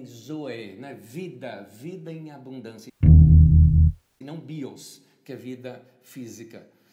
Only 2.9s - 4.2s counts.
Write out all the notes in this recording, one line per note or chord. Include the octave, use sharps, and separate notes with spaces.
E1 D#2